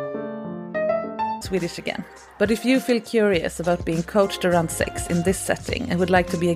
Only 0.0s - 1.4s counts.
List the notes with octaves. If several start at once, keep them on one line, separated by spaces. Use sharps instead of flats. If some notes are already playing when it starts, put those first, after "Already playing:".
Already playing: C#3 D5
A3
F3
A3 D#5
E5
A3
A5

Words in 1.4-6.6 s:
Swedish again. But if you feel curious about being coached around sex in this setting and would like to be a